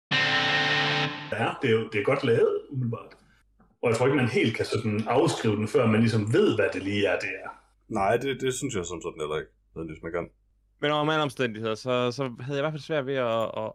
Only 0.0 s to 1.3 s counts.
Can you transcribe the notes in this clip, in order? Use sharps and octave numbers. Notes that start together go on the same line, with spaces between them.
D3 C4